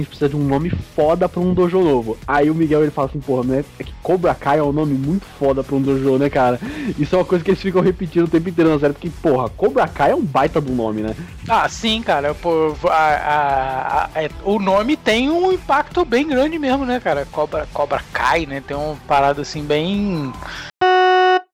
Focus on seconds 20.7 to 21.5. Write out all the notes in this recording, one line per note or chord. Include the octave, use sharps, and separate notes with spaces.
F#4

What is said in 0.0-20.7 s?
gente precisa de um nome foda pra um dojo novo. Aí o Miguel ele fala assim, porra, né, é que Cobra Kai é um nome muito foda pra um dojo, né, cara? Isso é uma coisa que eles ficam repetindo o tempo inteiro na série, porque, porra, Cobra Kai é um baita do nome, né? Ah, sim, cara. Pô, a- a- a- é- o nome tem um impacto bem grande mesmo, né, cara? Cobra, Cobra Kai, né? Tem uma parada assim bem.